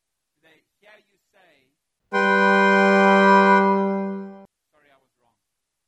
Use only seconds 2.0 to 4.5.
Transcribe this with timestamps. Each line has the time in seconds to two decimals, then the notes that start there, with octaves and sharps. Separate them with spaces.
2.13 G3 B4 G5 C6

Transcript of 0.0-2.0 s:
Do they hear you say,